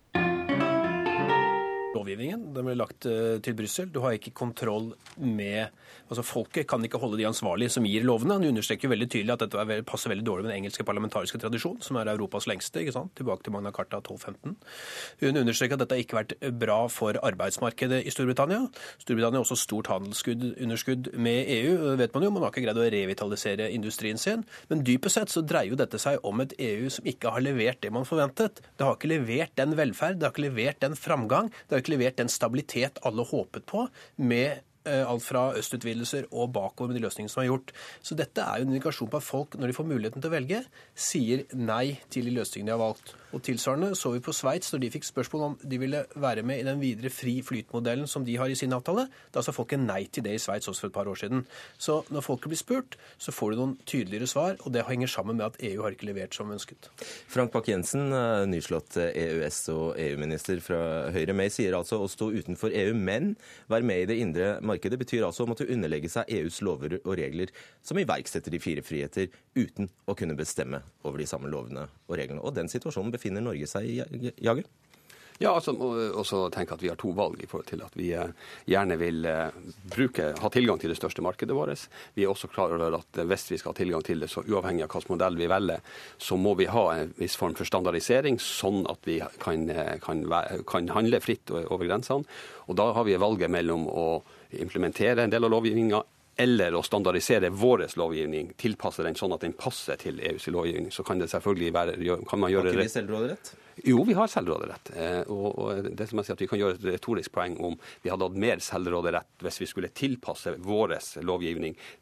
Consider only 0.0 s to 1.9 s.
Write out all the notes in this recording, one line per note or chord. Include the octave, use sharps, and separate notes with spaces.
F2 F4
C#3 G3 C#4
E4
F2 F4
F4 A4
C#3 G3 C#4
G4 A#4